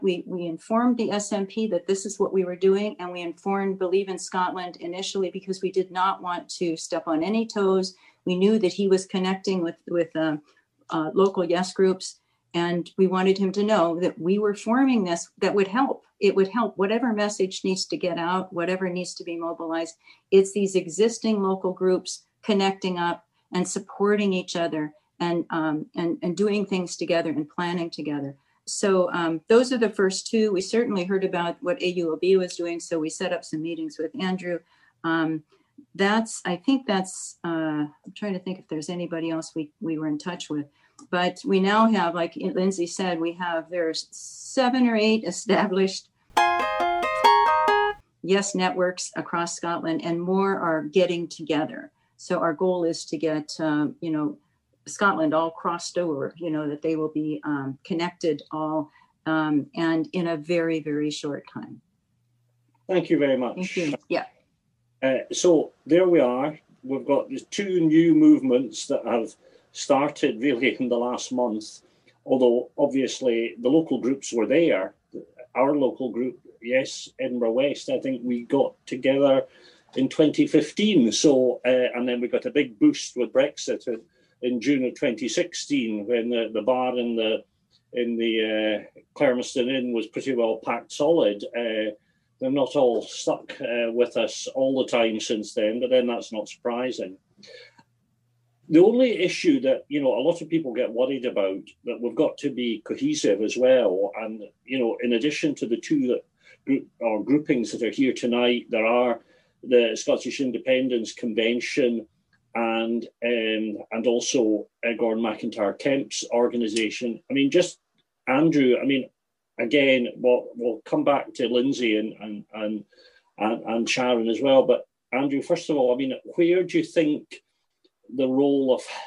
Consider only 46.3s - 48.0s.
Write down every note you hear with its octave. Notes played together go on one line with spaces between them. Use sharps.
F4 G#5 C6
C5 D#5
F4
C5 D#5
G#4 A#5 C#6
C5 D#5
G#4